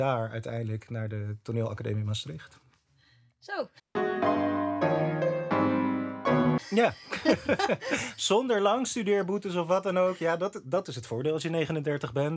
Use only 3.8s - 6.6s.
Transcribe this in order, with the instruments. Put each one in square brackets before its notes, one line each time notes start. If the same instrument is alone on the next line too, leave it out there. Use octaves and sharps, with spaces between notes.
[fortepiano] G#3 F#4
G2 D#5 C6
D#3 F3 D#4 C#5
C5
G#2 G3 C4
D#2 B2 B3 C#5 C#6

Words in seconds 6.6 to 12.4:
Ja. Zonder langstudeerboetes of wat dan ook. Ja, dat, dat is het voordeel. Als je 39 bent,